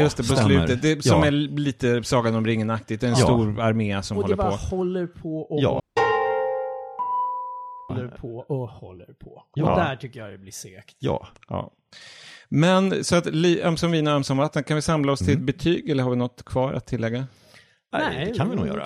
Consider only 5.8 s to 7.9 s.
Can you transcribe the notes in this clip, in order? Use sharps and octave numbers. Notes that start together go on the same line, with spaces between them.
A#4 C5 G5 G#5
B5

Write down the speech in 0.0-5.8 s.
just det, på. Slutet. Det, som Ja. är lite Sagan om ringen-aktigt. En Ja. stor armé som Och det håller bara på. håller på och Ja.